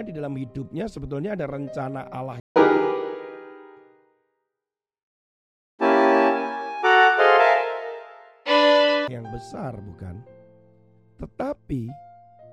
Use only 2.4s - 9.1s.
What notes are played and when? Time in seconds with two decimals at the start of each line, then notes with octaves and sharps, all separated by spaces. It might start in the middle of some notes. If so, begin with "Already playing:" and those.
2.56 D#4 G4 G#4 A#4 B4
5.81 A#3 C#4 E4 G4 G#5 A5
6.36 G#5
6.83 F#4 A4 F#5 A#5 D6
7.19 G#4 A4 C5 D#5 F5 C6
7.39 A#4 E5 F5 G#5 A5
8.46 D4 B4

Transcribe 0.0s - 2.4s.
di dalam hidupnya sebetulnya ada rencana Allah